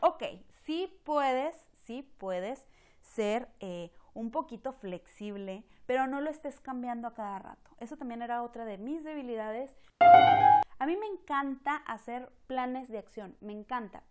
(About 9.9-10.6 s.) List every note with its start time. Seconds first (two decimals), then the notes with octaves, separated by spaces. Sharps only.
10.01 F5
10.14 F#5
10.27 G5
10.40 G#5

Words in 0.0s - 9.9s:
Ok, sí puedes, sí puedes ser eh, un poquito flexible, pero no lo estés cambiando a cada rato. Eso también era otra de mis debilidades.